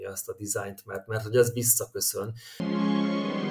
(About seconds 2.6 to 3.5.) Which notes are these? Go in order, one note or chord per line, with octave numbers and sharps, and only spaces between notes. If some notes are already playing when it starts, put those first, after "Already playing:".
Already playing: F3 G#3 C#4 C6
C#6
D#3 G3 B3 C6